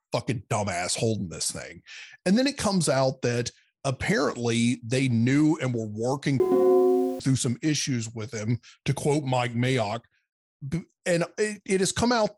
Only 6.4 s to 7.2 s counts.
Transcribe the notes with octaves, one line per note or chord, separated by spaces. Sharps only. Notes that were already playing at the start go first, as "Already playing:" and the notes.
Already playing: F#4
C4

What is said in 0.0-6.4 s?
fucking dumbass holding this thing. And then it comes out that apparently they knew and were working